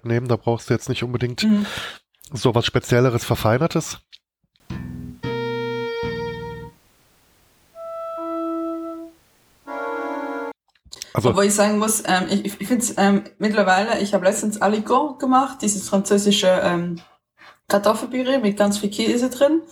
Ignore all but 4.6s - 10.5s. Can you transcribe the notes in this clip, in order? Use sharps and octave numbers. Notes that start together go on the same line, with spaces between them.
B1 E2 G#2
B2 A3 A#4
A#1 D#2 D3
E5
E4
C#4 D4 E4 A#4 C#5 F5